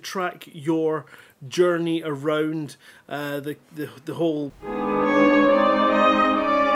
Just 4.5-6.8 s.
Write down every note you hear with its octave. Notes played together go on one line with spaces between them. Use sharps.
D#3 G#3 B3 D4 G#4
C#5
G#3 C4 D#4 D5
D#5
G#3 C#4 D5